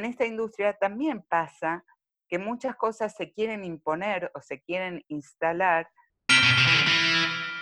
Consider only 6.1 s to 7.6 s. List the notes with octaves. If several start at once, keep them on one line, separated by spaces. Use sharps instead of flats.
C3 F6 B6 D7 G7
B2
C3
E3
D3
E3